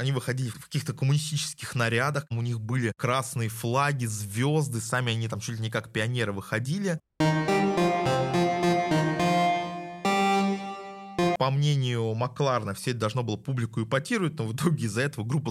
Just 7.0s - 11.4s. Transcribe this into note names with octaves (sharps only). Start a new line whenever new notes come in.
D#3 D#4
G3 G4
F3 F4
C3 C4
F3 F4
F3 F4
D#3 D#4
F3 F4
G3 G4
F3 F4